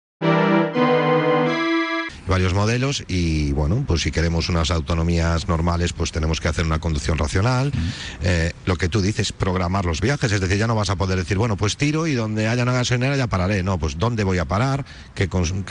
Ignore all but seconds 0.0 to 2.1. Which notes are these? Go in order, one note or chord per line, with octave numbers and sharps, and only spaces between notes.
E3 G3 D4 E4 A#4 D5
D3 D#3 B3 B4 C6
E4 D6 G#6 B6 C7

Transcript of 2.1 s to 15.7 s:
varios modelos y bueno, pues si queremos unas autonomías normales, pues tenemos que hacer una conducción racional. Eh, lo que tú dices, programar los viajes, es decir, ya no vas a poder decir, bueno, pues tiro y donde haya una gasolinera ya pararé. No, pues dónde voy a parar, que,